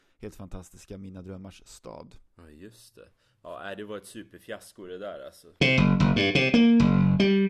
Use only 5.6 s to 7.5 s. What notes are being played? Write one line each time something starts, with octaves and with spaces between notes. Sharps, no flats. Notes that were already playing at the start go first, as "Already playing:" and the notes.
C3
F#1
F#1
G2
C3
A#3
F#1
G3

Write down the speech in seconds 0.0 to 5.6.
helt fantastiska Mina drömmars stad. Ja, just det. Ja, det var ett superfiasko det där alltså.